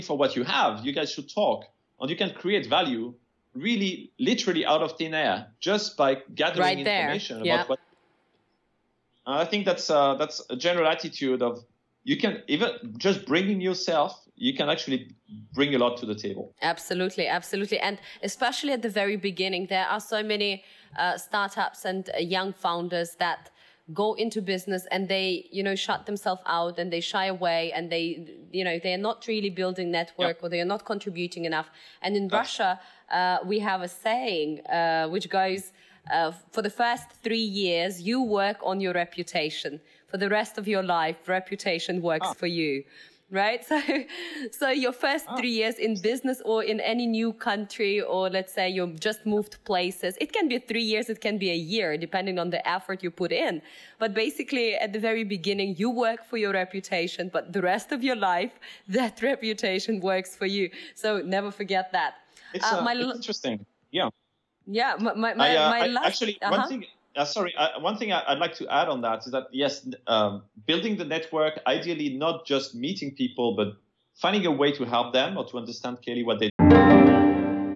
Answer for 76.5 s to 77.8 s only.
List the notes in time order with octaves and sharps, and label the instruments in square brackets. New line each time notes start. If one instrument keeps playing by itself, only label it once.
[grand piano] F2 D3
[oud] A#3
[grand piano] G2 [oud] C4
[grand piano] G3 C4 [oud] D4
[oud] G3